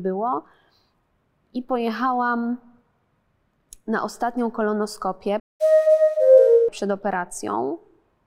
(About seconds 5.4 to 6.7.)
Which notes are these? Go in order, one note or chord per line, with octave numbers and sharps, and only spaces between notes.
D#5
D#5
C5
A#4